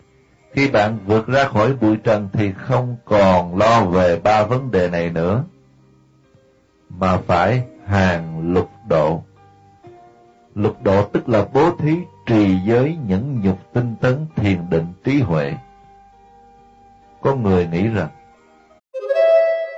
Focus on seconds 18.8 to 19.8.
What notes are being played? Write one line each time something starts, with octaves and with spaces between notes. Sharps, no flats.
C5
G#4
C#5
E5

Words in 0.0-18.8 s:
Khi bạn vượt ra khỏi bụi trần thì không còn lo về ba vấn đề này nữa, mà phải hàng lục độ. Lục độ tức là bố thí trì giới những nhục tinh tấn thiền định trí huệ. Có người nghĩ rằng,